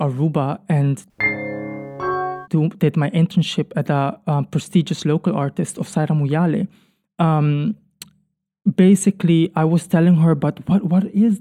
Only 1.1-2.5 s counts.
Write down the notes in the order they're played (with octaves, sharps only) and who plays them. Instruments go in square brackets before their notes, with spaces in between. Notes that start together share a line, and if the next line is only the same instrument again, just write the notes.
[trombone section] G#2 [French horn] C#3 [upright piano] A6 [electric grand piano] C7
[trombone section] F#4 [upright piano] C#6 E6 G6